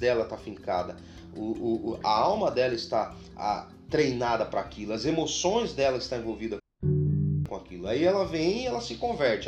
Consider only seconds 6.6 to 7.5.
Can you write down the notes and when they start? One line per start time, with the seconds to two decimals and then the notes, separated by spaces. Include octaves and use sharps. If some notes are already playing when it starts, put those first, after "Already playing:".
6.82 F2 D3 F#3
7.07 G3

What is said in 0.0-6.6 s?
dela tá fincada, o, o, a alma dela está a, treinada para aquilo, as emoções dela estão envolvidas